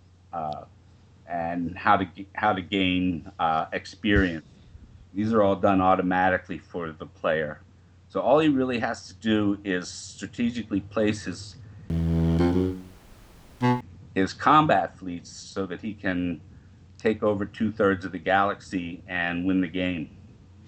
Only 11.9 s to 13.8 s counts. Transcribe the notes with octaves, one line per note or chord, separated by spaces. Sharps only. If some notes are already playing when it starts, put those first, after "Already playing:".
Already playing: E2
F2
F#2
B2